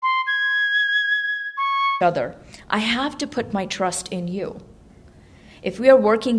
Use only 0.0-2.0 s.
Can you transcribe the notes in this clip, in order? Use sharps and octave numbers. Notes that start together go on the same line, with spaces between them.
C6
G#6
C#6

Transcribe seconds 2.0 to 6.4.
other. I have to put my trust in you. If we are working